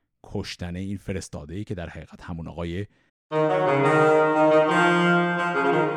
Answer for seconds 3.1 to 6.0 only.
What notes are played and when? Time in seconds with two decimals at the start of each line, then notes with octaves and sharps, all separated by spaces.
3.32 D#3
3.49 F#3
3.66 C#3
3.83 D#3
4.34 D#3
4.51 D#3
4.63 D#3
4.68 F3
5.37 F3
5.54 C#3
5.63 F3
5.71 D#3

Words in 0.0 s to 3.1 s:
کشتن این فرستاده ای که در حقیقت همون آقای